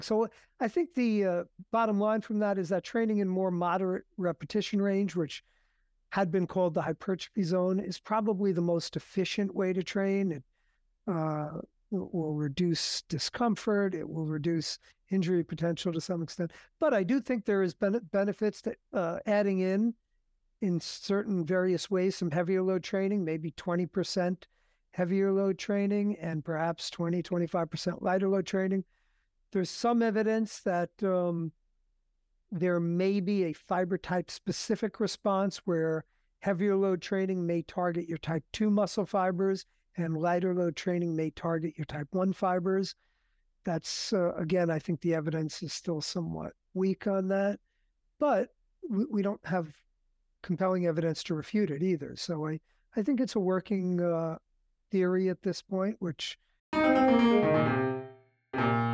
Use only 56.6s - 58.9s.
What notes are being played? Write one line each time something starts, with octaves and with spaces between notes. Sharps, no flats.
D#4
C4
C4
A#3
A#3
G#3
D#3
A#2
C3
C3
A#2